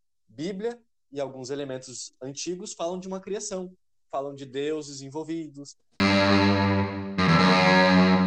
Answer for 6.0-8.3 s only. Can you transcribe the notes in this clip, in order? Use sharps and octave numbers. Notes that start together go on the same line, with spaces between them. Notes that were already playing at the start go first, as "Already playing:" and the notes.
Already playing: G2
F#2
E2
F#2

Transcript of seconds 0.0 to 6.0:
Bíblia e alguns elementos antigos falam de uma criação, falam de deuses envolvidos,